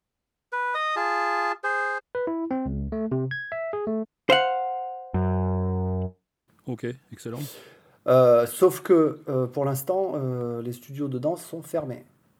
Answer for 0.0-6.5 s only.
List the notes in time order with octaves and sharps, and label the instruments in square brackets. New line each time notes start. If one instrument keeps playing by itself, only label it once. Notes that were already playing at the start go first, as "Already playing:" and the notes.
[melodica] B4
D#5 D#6
F4 G#4 A5
G#4 C5
[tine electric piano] B4
E4
C4
C#2
A3
C3
G#6
E5
G#4
A3
[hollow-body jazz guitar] C5 F5 F#5
[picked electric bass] F#2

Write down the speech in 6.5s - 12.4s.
Ok, excellent. Euh, sauf que euh, pour l'instant, euh, les studios de danse sont fermés.